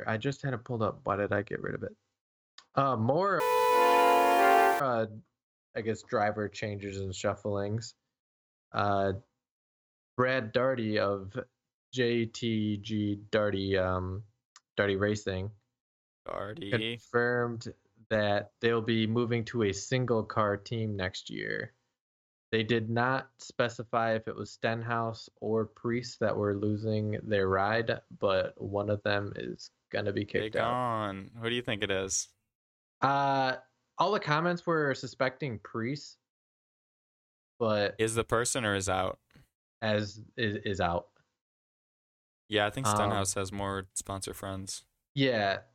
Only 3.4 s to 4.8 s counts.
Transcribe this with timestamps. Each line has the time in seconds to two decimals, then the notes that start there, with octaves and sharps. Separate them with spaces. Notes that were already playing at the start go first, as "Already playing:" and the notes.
Already playing: A4 B4
3.71 A#3 C#4 F4
4.35 G4 A4